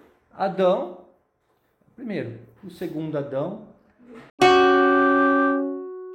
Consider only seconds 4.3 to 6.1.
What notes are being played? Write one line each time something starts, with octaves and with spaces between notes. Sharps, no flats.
C#4 F#4 G4